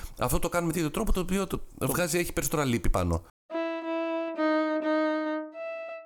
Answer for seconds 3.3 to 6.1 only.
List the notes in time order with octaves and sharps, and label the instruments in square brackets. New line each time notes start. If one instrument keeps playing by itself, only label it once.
[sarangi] E4
E4
D#4
D#4
E5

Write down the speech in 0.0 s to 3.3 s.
Αυτό το κάνει με τέτοιο τρόπο το οποίο το βγάζει, έχει περισσότερα λίπη πάνω.